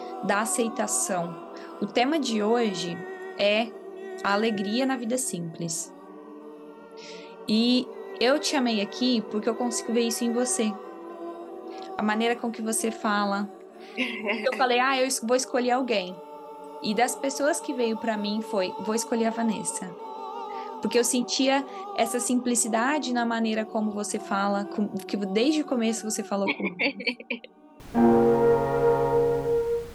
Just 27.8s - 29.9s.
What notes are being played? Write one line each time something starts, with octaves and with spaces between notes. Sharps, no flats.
C#3 A#3 F4 A#4 G5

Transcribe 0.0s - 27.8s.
da aceitação. O tema de hoje é a alegria na vida simples. E eu te amei aqui porque eu consigo ver isso em você. A maneira com que você fala. Eu falei, ah, eu vou escolher alguém. E das pessoas que veio para mim foi, vou escolher a Vanessa. Porque eu sentia essa simplicidade na maneira como você fala, com, que desde o começo você falou comigo.